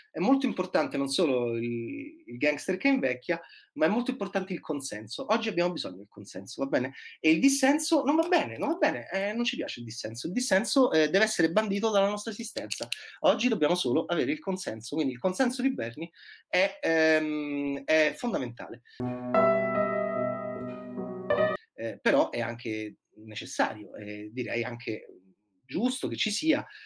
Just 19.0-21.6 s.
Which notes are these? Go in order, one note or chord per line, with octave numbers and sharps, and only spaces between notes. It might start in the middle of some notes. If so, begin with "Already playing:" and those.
Already playing: B2
G3 E5
G3 D#5
B2
B2
F#3
D5
F#3 D#5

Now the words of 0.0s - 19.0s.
è molto importante non solo il, il, gangster che invecchia, ma è molto importante il consenso. Oggi abbiamo bisogno del consenso, va bene? E il dissenso non va bene, non va bene, eh, non ci piace il dissenso. Il dissenso eh, deve essere bandito dalla nostra esistenza. Oggi dobbiamo solo avere il consenso, quindi il consenso di Berni è, ehm, è fondamentale,